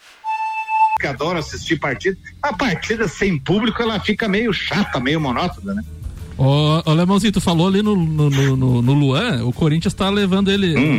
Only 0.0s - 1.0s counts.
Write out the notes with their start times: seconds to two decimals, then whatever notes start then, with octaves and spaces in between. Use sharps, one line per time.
0.25 A5